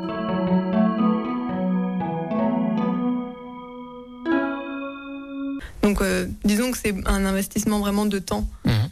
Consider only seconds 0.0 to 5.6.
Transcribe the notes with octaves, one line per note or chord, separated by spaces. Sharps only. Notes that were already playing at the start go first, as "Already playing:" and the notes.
Already playing: F#3 E4
A3
F#3
F#3
A3
B3
B3
F#3
E3
A3
F#3
B3
E4
C#4